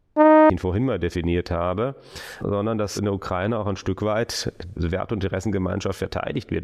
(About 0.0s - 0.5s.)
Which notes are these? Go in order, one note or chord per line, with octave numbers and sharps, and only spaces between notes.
D#4